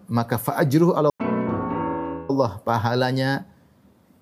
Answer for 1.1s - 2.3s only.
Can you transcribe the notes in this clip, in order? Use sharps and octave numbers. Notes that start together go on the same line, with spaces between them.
F#2 B2 A3 B4 E5 C#7
A#1 C4 C#6
E2 C#4